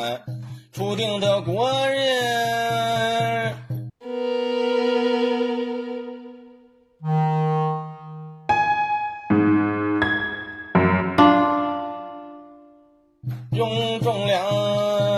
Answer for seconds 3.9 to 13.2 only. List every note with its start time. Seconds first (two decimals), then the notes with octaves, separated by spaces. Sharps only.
4.07 B3 A#4
7.03 D#3
8.49 G#5
9.30 G#2
10.02 G#6
10.75 F#2
11.18 D4 F4